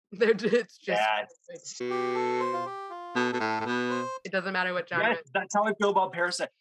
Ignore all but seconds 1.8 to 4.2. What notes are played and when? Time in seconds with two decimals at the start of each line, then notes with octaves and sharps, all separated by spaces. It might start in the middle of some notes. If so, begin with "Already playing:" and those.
Already playing: B2
1.90 G4
2.15 A4
2.40 C5
2.53 F4
2.65 G4
2.90 F4
3.15 B2 A4
3.32 B2 A4
3.40 A2
3.49 A4
3.61 A2
3.65 B2 B4
3.90 C5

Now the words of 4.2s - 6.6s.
it doesn't matter what genre. Yes, that's how I feel about Parasite.